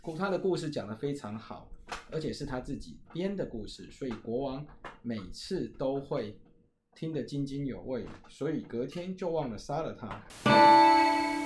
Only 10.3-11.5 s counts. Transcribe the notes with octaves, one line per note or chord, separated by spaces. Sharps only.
D4 E4 C#7